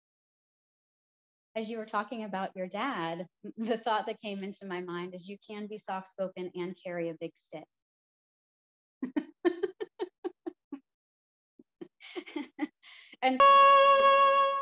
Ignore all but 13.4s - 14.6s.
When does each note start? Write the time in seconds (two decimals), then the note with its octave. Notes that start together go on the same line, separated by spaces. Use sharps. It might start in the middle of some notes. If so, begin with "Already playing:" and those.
Already playing: C#5
14.02 C#5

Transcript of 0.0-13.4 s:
as you were talking about your dad the thought that came into my mind is you can be soft spoken and carry a big stick. And